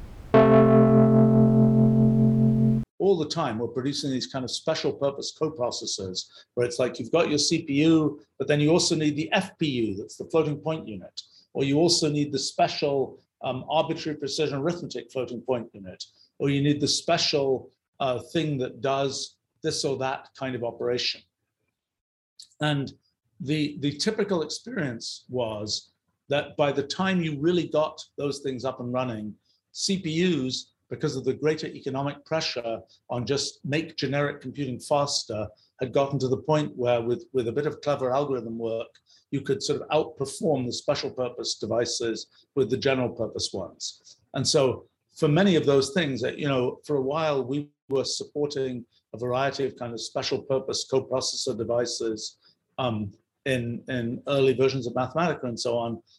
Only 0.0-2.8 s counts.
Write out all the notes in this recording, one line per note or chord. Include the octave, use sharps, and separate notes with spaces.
C3 A3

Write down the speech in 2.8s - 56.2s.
all the time. We're producing these kind of special purpose coprocessors where it's like you've got your CPU, but then you also need the FPU, that's the floating point unit, or you also need the special um, arbitrary precision arithmetic floating point unit, or you need the special uh, thing that does this or that kind of operation. And the, the typical experience was that by the time you really got those things up and running, CPUs because of the greater economic pressure on just make generic computing faster, had gotten to the point where with, with a bit of clever algorithm work, you could sort of outperform the special purpose devices with the general purpose ones. And so for many of those things, you know, for a while we were supporting a variety of kind of special purpose coprocessor devices um, in, in early versions of Mathematica and so on.